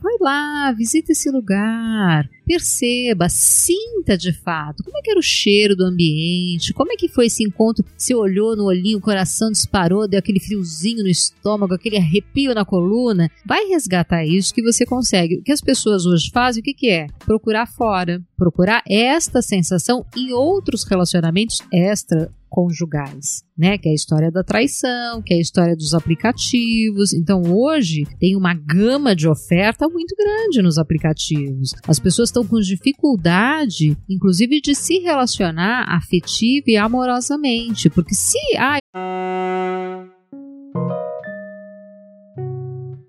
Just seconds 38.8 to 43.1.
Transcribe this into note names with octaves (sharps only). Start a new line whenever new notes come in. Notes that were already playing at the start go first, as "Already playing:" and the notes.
F#3
C#4
C3 F3 A#4 B4 D#5 C6
B4 C#5 D#5 F5
G3 D#5 A6
G#2 C3 F#4